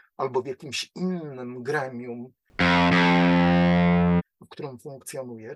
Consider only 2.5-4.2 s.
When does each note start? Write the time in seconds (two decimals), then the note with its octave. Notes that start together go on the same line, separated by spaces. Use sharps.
2.60 F2
2.92 F2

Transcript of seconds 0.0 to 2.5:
albo w jakimś innym gremium,